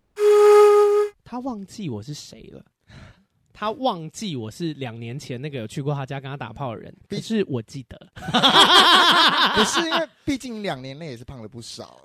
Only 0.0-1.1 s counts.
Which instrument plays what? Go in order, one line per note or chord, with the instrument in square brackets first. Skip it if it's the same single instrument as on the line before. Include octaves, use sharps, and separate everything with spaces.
[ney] G#4